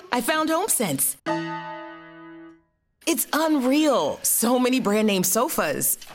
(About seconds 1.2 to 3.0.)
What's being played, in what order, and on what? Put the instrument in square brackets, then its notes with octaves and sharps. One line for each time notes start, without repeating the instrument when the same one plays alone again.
[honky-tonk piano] E3 D#5 A5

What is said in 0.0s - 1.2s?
I found HomeSense.